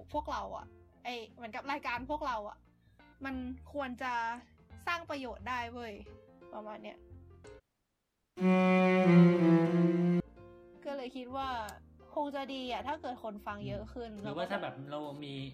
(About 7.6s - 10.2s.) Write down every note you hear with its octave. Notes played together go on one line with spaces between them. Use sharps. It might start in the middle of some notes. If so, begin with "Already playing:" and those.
F#3
F3
E3
F3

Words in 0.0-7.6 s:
พวกเราอะไอเหมือนกับรายการพวกเราอะมันควรจะสร้างประโยชน์ได้เว้ยประมาณเนี้ย